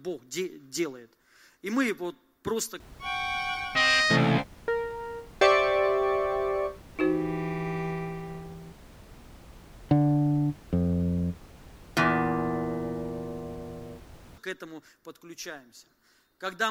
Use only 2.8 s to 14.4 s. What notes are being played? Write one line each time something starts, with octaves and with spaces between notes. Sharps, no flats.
F#5 G5 C#6
C4 D#5
C#2 C3 E3 A3 C5 D5 G#5
A#4
G4 C5 D5 E5 C#6
E3 D#4 F#4 G4 C5
D3
F2
E2 A#2